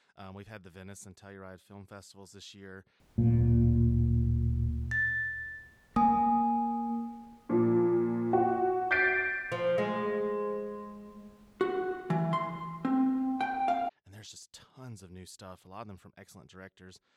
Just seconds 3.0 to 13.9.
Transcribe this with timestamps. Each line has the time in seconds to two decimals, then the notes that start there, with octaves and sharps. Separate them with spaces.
3.18 D1 A#2
4.91 A6
5.96 A#3 G#5 D#6
7.49 A#2 F3
8.33 F#4
8.91 G6 A6 B6 C7 D7
9.52 F3
9.78 G#3
11.61 F#4
12.10 E3
12.33 C6
12.85 C4
13.41 G5
13.68 F5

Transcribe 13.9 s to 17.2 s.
and there's just tons of new stuff. A lot of them from excellent directors.